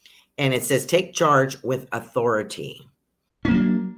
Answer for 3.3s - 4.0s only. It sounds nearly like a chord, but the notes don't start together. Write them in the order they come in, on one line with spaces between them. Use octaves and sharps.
C#4 A#3 F#3 D4